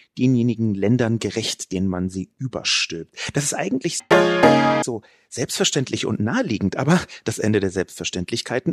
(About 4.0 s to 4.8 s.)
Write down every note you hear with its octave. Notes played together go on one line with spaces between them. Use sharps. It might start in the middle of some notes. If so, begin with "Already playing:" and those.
F3 G#3 F4 C#5
C#3 A#3 D#4 G#4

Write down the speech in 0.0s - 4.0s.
denjenigen Ländern gerecht, denen man sie überstülpt. Das ist eigentlich